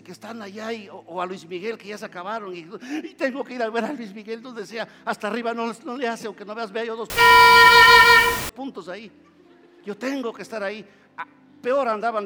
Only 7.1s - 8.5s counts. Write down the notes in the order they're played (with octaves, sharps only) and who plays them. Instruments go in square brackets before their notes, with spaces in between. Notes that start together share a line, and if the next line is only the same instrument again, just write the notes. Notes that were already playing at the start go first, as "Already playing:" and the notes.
[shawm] A#4 [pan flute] B5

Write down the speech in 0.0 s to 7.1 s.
que están allá, o, a Luis Miguel que ya se acabaron y, tengo que ir a ver a Luis Miguel donde sea, hasta arriba no, no le hace, aunque no veas, vea yo dos